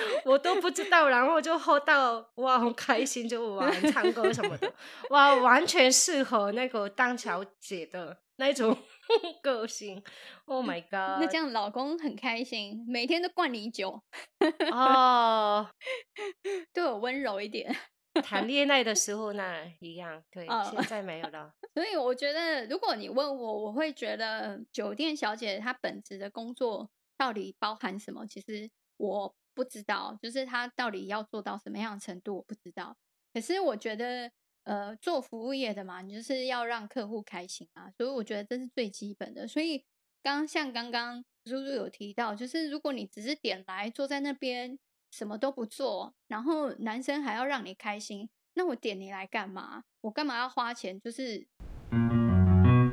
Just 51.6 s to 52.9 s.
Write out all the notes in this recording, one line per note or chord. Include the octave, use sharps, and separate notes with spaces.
A#2
A#2
F#2
F#2
B2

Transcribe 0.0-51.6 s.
我都不知道。然后就喝到哇，很开心，就玩唱歌什么的，哇，完全适合那个当小姐的那种个性。Oh my god！那这样老公很开心，每天都灌你酒哦，对我温柔一点。谈恋爱的时候那一样， 对，oh. 现在没有 了。所以我觉得，如果你问我，我会觉得酒店小姐她本职的工作到底包含什么？其实我不知道，就是她到底要做到什么样的程度，我不知道。可是我觉得，呃，做服务业的嘛，你就是要让客户开心啊，所以我觉得这是最基本的。所以刚像刚刚叔叔有提到，就是如果你只是点来坐在那边什么都不做，然后男生还要让你开心，那我点你来干嘛？我干嘛要花钱？就是。